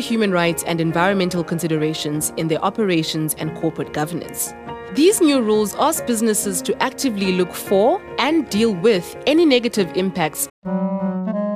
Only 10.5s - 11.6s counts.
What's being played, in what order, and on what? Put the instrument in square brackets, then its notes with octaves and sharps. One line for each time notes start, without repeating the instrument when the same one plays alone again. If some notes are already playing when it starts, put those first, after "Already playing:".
[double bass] F#3 [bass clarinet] G3
[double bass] F#3
[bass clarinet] A3
G#3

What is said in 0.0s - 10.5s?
human rights and environmental considerations in their operations and corporate governance. These new rules ask businesses to actively look for and deal with any negative impacts